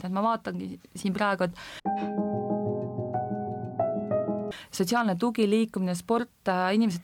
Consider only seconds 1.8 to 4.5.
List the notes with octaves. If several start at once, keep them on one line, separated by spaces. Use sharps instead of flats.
G#3 G5
G#3
G#3
B2
G#3
B2
B2
B2
B2 F#5
G#3
B2
B2
B2 E5
G#3
B2 D#5
G#3